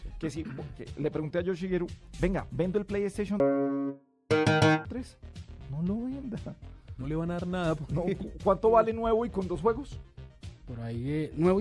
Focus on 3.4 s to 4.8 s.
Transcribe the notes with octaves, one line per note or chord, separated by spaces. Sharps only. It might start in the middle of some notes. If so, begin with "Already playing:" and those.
Already playing: C#3
D#3
D#3
D#3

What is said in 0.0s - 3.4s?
que si, que le pregunté a Yoshigeru, venga, ¿vendo el PlayStation